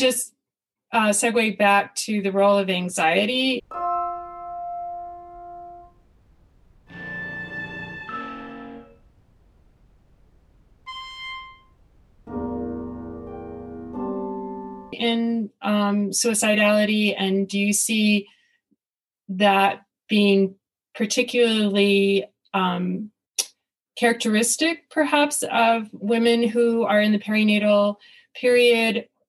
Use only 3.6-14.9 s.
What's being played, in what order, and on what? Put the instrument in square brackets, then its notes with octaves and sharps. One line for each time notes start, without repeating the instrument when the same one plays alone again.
[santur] F4 E6
[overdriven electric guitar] F2 D3 [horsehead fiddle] A5
[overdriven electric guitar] A#3 C#4 [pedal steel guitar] E6
[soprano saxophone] C6
[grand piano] D1 E2 D4 [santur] A#3 A#4
[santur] G5
[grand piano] G3 B3 C4 [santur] D4 C5 A5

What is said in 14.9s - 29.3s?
in um, suicidality, and do you see that being particularly um, characteristic, perhaps, of women who are in the perinatal period